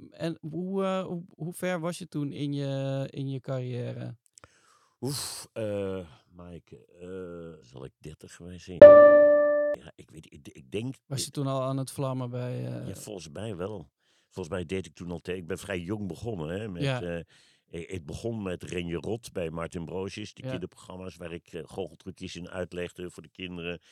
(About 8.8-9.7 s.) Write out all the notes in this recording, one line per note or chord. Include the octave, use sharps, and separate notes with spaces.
D5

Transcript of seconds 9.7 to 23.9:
Ja, ik weet ik, ik denk... Was je toen al aan het vlammen bij... eh, Ja, volgens mij wel. Volgens mij deed ik toen al. Ik ben vrij jong begonnen. Hè, met, Ja. ik, begon met Renje Rot bij Martin Broosjes. Die Ja. kinderprogramma's waar ik uh, goocheltrucjes in uitlegde voor de kinderen.